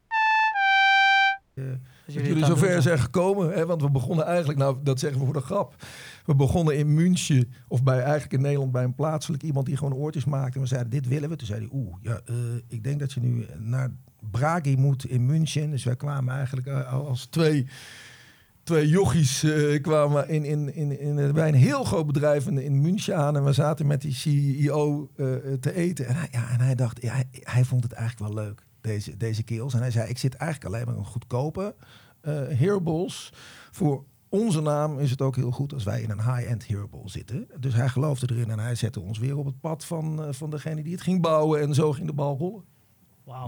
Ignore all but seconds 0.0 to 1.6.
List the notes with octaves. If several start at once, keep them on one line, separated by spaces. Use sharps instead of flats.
A5
G5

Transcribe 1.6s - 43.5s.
eh, dat jullie zover zijn gekomen. Hè? Want we begonnen eigenlijk, nou dat zeggen we voor de grap. We begonnen in München, of bij eigenlijk in Nederland bij een plaatselijk iemand die gewoon oortjes maakte. En we zeiden, dit willen we. Toen zei hij, oeh, ja, eh, ik denk dat je nu naar Bragi moet in München. Dus wij kwamen eigenlijk eh, als twee, twee jochies kwamen in, in, in, in, bij een heel groot bedrijf in, in München aan. En we zaten met die CEO te eten. En hij, ja, en hij dacht, ja, hij, hij vond het eigenlijk wel leuk, deze, deze keels. En hij zei, ik zit eigenlijk alleen maar een goedkope eh hearables. Voor onze naam is het ook heel goed als wij in een high-end hearable zitten. Dus hij geloofde erin en hij zette ons weer op het pad van, eh, van degene die het ging bouwen. En zo ging de bal rollen. Wauw.